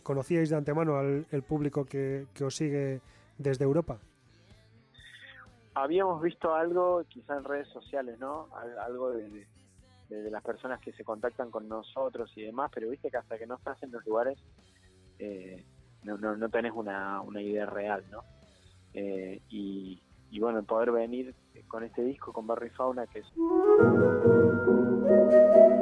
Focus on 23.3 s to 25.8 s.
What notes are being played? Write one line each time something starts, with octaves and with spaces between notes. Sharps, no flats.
E4
F#4
G#4
B2 F#3 A#3 E4 A#4 B4
B4
B2 F#3 A#3 E4 A#4 B4
G#3 B3 F#4 A#4
C#5
G#3 B3 F#4 A#4 D#5
D#5
G#3 B3 F#4 E5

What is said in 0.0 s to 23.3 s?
¿Conocíais de antemano al el público que, os sigue desde Europa? Habíamos visto algo, quizá en redes sociales, ¿no? Algo de, las personas que se contactan con nosotros y demás, pero viste que hasta que no estás en los lugares no, no, no tenés una, una idea real, ¿no? y, y bueno, poder venir con este disco, con Barry Fauna, que es